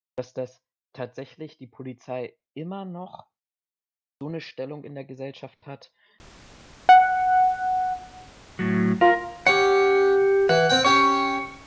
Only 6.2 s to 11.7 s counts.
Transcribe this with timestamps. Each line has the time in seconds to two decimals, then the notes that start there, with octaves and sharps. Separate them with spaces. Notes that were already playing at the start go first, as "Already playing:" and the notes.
6.89 F#5
8.59 A2 F#3
9.01 F4 A#4
9.47 C#4 G4 F#5
10.49 E3 F#5
10.70 C4 G5
10.85 C#4 G4 C#6